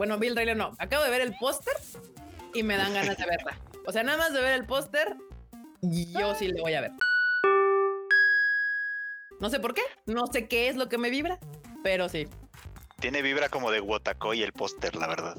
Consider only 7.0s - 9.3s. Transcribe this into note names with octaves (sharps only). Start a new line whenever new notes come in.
F#6
G4
G#6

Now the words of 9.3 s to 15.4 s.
No sé por qué, no sé qué es lo que me vibra, pero sí, Tiene vibra como de Wotakoi el póster, la verdad.